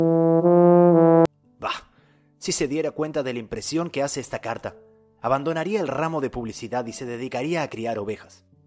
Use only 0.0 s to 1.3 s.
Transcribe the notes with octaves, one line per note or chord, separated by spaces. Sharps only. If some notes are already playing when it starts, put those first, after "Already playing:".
Already playing: E3
F3
E3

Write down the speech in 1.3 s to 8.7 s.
Bah, si se diera cuenta de la impresión que hace esta carta, abandonaría el ramo de publicidad y se dedicaría a criar ovejas.